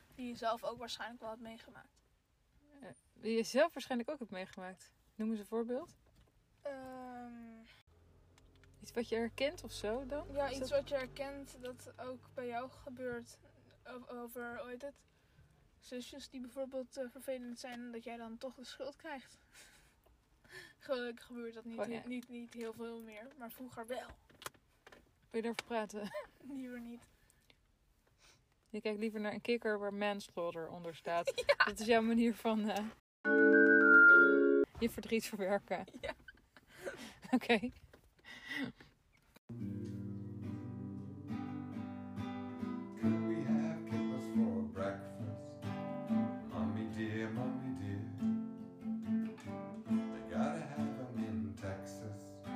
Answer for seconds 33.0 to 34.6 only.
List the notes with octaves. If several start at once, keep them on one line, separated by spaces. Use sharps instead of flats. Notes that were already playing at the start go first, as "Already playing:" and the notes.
G#3 C#4 E4 A4 D5 F#6
F#6
G6
F#6
F6
F6
C#4 F4 G#4 C#5